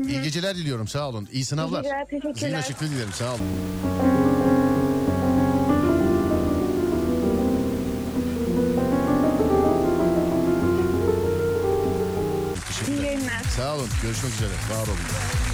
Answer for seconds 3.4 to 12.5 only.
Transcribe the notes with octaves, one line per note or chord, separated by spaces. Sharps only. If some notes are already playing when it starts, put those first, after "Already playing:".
Already playing: F#2 D4
F#2
F#2 C#4
C4
C#4
C#3
D4
C4
C#3 C#4
C#3
F#2 C#4
C4
C#3 C#4
C#4
E2 D4
F4
E4
G3
F4
E2 D#4
D4
E2 F#4
F4
E2 E4
B3
G3 A#3
C4
B2
G3
E2 B3
A#3
F3
B3
C3 C4
C#4
C3 D4
D#4
E2 A4
G4
G#4
D#4
E2 E4
F4
F3 E4
D#4
C3 E4
F4
F#2 F4
F#4
F#2 G#4
A#4
A4
D#3 A#4
A#4
D#3 A4
G4
G#4
F#2
A4
D#3 G#4
G4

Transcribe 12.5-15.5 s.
İyi Teşekkürler. yayınlar. Sağ olun. Görüşmek üzere. Var olun.